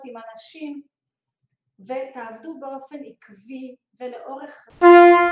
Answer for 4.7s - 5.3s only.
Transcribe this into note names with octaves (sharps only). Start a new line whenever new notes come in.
F4